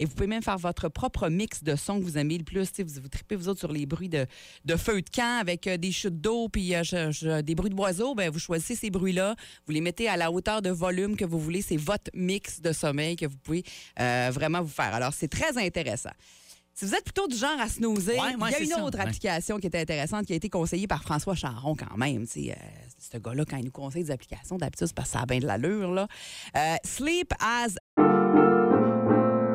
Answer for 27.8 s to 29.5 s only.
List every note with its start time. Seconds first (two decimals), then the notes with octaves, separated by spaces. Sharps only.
27.97 D3 G3 A#3 F4 A4
28.33 D3 G3 A#3 F4 A4
28.70 A#2 A3 C4
29.06 A#2 A3 C4